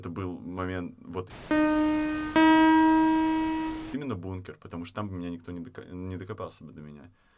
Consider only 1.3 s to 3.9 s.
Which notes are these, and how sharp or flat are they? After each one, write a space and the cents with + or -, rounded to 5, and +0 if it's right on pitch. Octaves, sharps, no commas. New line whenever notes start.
D#4 -30
D#4 +35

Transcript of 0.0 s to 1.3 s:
это был момент, вот